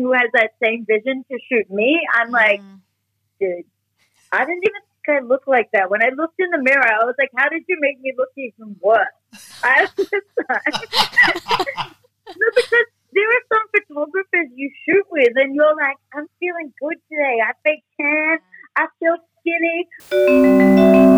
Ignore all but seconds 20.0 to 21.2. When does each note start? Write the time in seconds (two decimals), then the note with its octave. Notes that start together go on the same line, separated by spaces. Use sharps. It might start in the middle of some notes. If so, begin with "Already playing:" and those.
20.11 F#4 D5
20.28 C4
20.44 G3
20.60 G3
20.77 F#4 E5
20.94 C4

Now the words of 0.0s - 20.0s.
who has that same vision to shoot me, I'm like, mm. dude, I didn't even I look like that. When I looked in the mirror, I was like, how did you make me look even worse? I no, because there are some photographers you shoot with, and you're like, I'm feeling good today. I fake tan. I feel skinny.